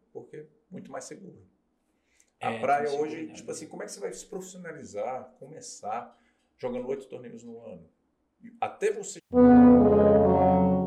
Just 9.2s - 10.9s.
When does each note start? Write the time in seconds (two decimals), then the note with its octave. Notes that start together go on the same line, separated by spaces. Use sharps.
9.31 F2 C#3 B3
9.78 G#3
10.24 F#3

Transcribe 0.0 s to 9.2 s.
porque é muito mais seguro. A É, praia hoje, segurança. tipo assim, como é que você vai se profissionalizar, começar jogando oito torneios no ano? Até você